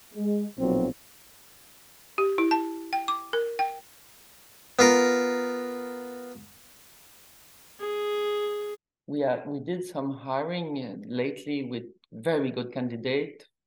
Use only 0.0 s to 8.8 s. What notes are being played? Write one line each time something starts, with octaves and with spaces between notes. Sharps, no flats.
G#3
B1 A#2 F3 F#3 C4
G4
E4
A5
G5
D6
A#4
G5
B3 F4 A#4
G#4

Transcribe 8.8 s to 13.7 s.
we are we did some hiring uh, lately with very good candidate